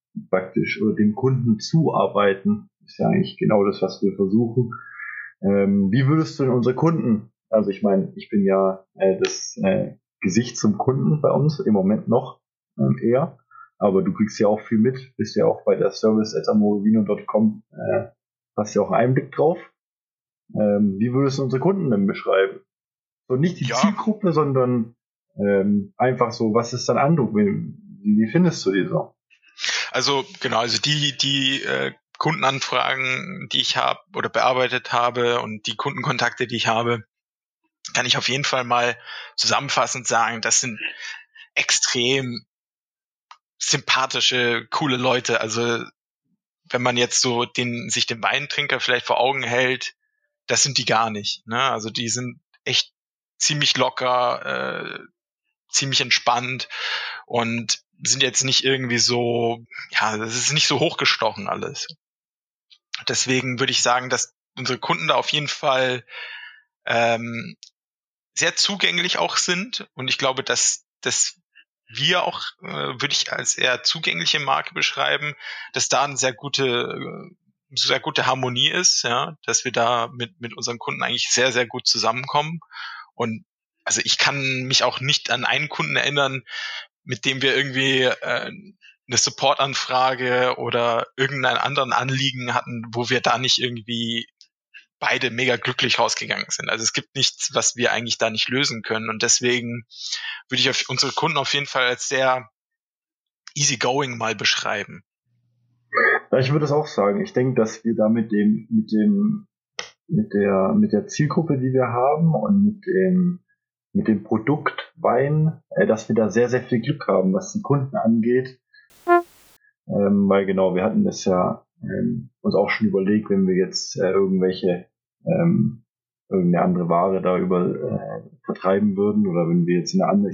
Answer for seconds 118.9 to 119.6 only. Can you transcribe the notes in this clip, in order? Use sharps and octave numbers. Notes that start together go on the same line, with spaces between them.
F4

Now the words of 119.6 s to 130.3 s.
Ähm, weil genau, wir hatten das ja ähm, uns auch schon überlegt, wenn wir jetzt äh, irgendwelche ähm, irgendeine andere Ware da über äh, vertreiben würden oder wenn wir jetzt in einer anderen